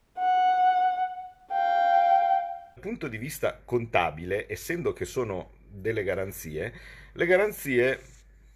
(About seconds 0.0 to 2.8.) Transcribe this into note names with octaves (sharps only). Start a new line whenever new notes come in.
F#5
F5 G5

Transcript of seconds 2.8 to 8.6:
punto di vista contabile, essendo che sono delle garanzie, le garanzie